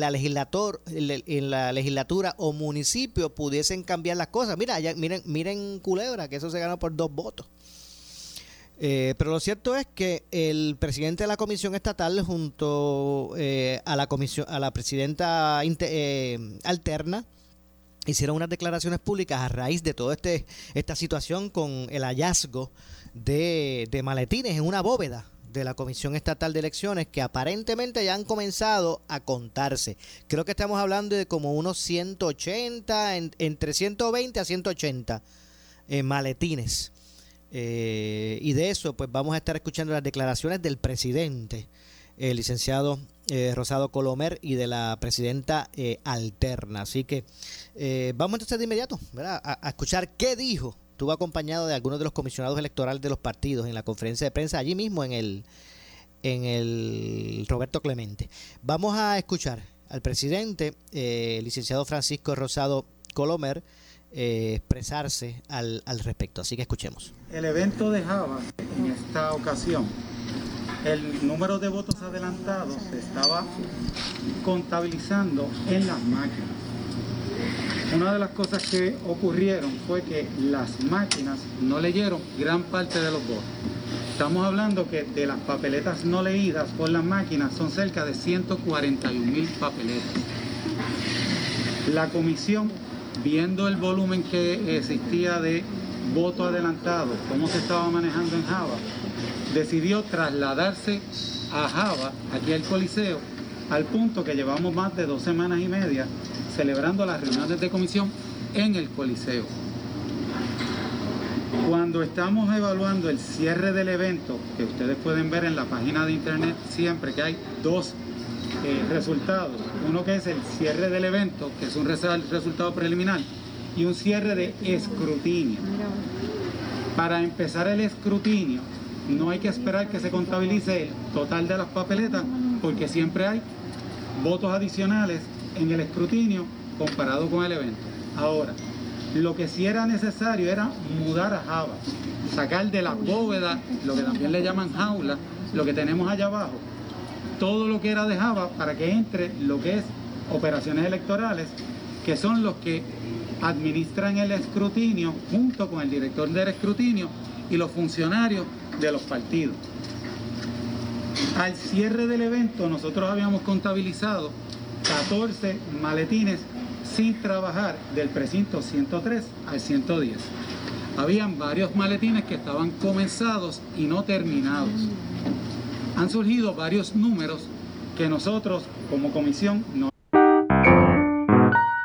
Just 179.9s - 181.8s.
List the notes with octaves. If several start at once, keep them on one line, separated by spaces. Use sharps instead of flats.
D#4 G4 F#5
C2
G1 F2 C5 C#7 D7
D4
G#2 B2
A#5 F#6